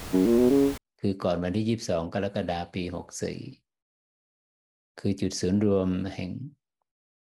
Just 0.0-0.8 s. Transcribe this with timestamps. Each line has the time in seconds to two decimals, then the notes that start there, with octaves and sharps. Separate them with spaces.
0.13 F#2
0.26 A#2
0.39 B2
0.50 C#3